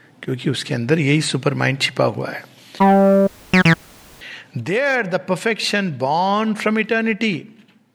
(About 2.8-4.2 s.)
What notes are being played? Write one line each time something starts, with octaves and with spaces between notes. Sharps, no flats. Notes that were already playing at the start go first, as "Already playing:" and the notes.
Already playing: G3
F#3
E3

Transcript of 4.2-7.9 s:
There the perfection born from eternity